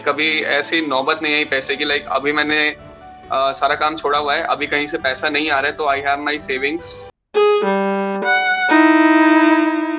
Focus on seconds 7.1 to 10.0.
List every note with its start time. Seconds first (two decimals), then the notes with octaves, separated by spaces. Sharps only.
7.35 G#4
7.64 G3
8.24 F#5
8.69 D#4 E4